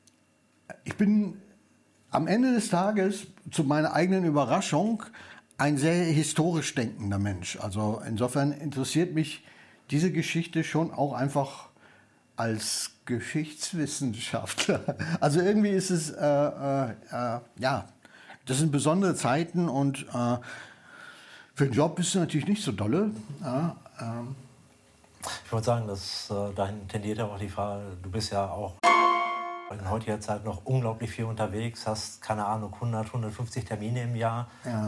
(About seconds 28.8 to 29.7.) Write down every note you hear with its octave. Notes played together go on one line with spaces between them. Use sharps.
F4 C6 C#6